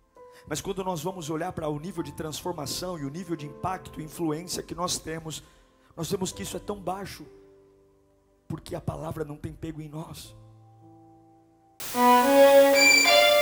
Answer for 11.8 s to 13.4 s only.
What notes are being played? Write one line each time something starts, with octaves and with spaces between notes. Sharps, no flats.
B3
C#4
D7
D5 F5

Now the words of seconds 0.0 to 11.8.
Mas quando nós vamos olhar para o nível de transformação e o nível de impacto e influência que nós temos, nós vemos que isso é tão baixo, porque a palavra não tem pego em nós.